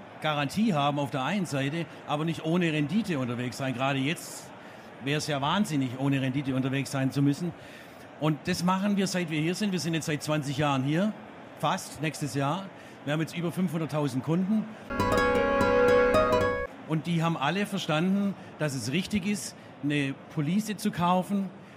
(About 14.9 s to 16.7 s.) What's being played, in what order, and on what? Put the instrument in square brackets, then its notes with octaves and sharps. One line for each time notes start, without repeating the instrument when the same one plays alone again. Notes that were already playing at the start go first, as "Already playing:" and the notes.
Already playing: [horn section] B2 G#3 C#4
[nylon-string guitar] B4
D#5
C#5
A#4
B4
C#5
D#5
B4
C#5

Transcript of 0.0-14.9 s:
Garantie haben auf der einen Seite, aber nicht ohne Rendite unterwegs sein. Gerade jetzt wäre es ja wahnsinnig, ohne Rendite unterwegs sein zu müssen. Und das machen wir, seit wir hier sind. Wir sind jetzt seit 20 Jahren hier. fast nächstes Jahr. Wir haben jetzt über 500.000 Kunden